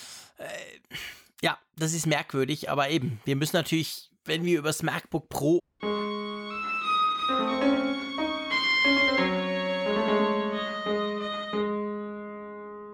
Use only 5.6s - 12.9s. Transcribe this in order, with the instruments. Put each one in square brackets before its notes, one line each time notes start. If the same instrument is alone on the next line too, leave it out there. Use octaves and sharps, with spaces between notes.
[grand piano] G#3 [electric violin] C#6
[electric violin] E6
D#6
D#6
[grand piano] C4
A3
[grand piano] C4 [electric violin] C#6
[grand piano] C#4
C#4
D#4
[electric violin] C6
[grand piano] C#4
C#4
C4
[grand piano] F#3 [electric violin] C#5
[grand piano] G#3
A3
G#3
A3
[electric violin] D#5
[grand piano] G#3
[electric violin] D#5
[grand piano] G#3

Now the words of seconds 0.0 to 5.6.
äh, ja, das ist merkwürdig, aber eben, wir müssen natürlich, wenn wir über das MacBook Pro